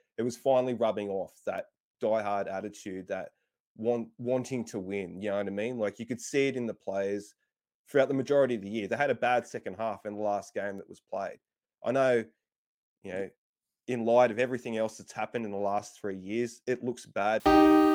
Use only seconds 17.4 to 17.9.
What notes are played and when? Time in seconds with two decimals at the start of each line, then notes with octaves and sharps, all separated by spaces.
17.46 D#4 G4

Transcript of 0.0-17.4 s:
it was finally rubbing off that diehard attitude, that want wanting to win. You know what I mean? Like you could see it in the players throughout the majority of the year. They had a bad second half in the last game that was played. I know, you know, in light of everything else that's happened in the last three years, it looks bad